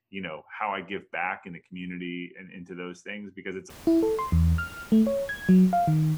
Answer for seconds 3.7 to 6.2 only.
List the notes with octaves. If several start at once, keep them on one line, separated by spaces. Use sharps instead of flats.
E4
A4
C6
E2
F6
A3
C#5
G#6
F#3
F5
D#3